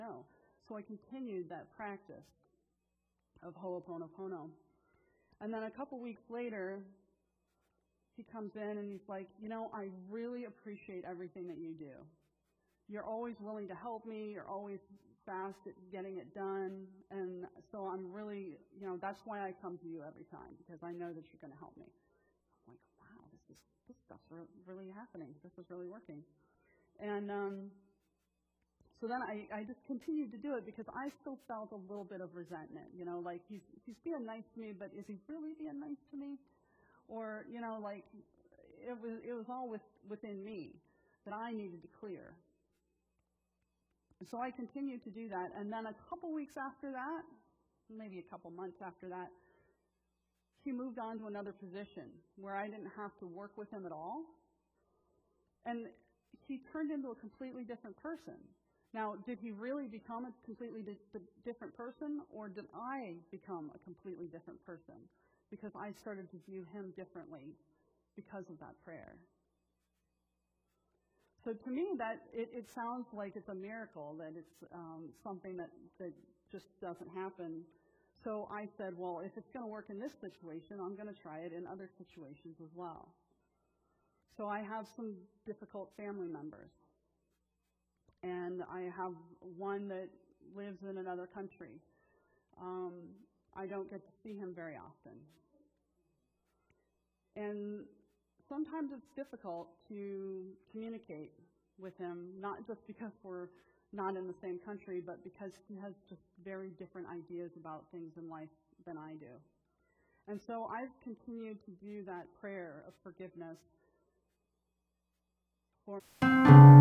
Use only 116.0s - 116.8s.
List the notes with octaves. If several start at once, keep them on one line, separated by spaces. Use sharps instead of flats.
C4
C#3 B3 D4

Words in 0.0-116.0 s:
know. So I continued that practice of Ho'oponopono. And then a couple weeks later, he comes in and he's like, You know, I really appreciate everything that you do. You're always willing to help me. You're always fast at getting it done. And so I'm really, you know, that's why I come to you every time, because I know that you're going to help me. I'm like, Wow, this is, this stuff's really happening. This is really working. And um, so then I, I just continued to do it because I still felt a little bit of resentment. You know, like he's, he's being nice to me, but is he really being nice to me? Or, you know, like it was, it was all with, within me that I needed to clear. So I continued to do that. And then a couple weeks after that, maybe a couple months after that, he moved on to another position where I didn't have to work with him at all. And he turned into a completely different person. Now, did he really become a completely di- different person, or did I become a completely different person? Because I started to view him differently because of that prayer. So to me, that it, it sounds like it's a miracle that it's um, something that, that just doesn't happen. So I said, well, if it's going to work in this situation, I'm going to try it in other situations as well. So I have some difficult family members. And I have one that lives in another country. Um, I don't get to see him very often. And sometimes it's difficult to communicate with him, not just because we're not in the same country, but because he has just very different ideas about things in life than I do. And so I've continued to do that prayer of forgiveness for